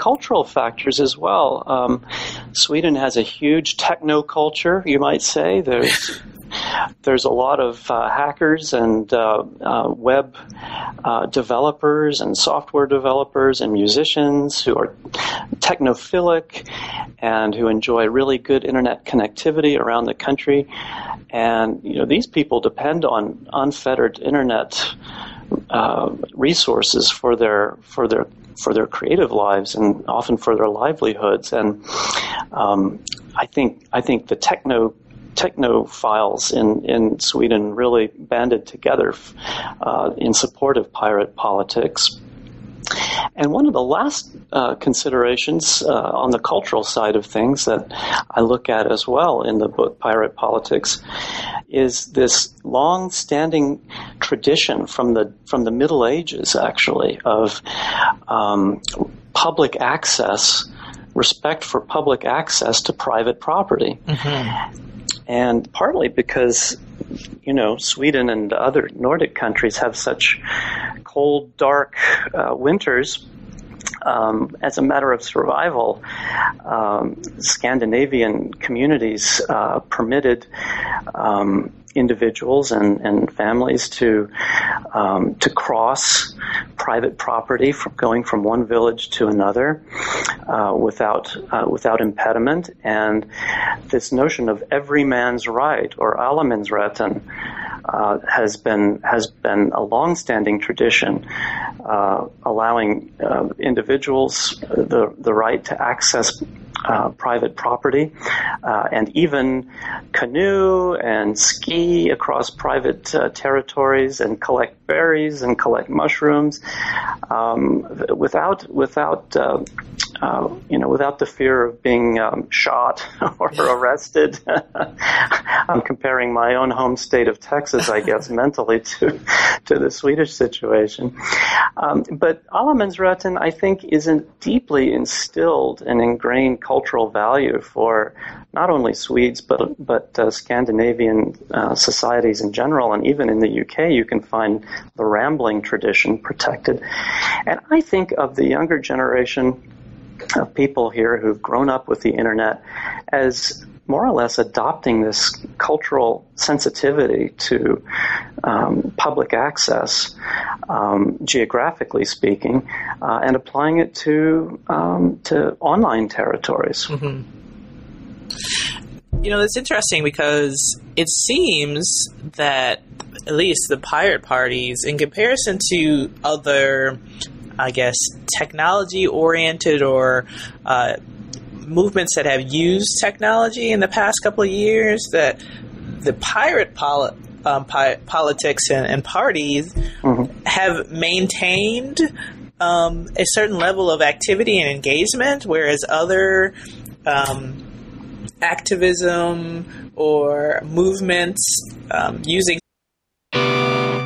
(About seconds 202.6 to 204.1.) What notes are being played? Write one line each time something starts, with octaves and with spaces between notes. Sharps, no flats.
D2 C3 G3 B3 D6